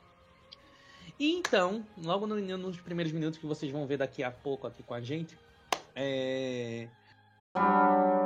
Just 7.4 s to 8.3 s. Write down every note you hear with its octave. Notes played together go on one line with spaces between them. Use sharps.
F#3 G3 D4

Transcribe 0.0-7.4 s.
E então, logo no, nos primeiros minutos que vocês vão ver daqui a pouco aqui com a gente, é...